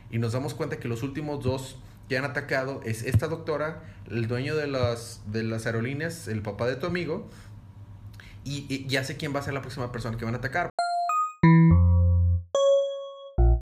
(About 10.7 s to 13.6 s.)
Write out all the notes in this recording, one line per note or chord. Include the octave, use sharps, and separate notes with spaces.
F5
D#6
E3
F2
C#5
A#1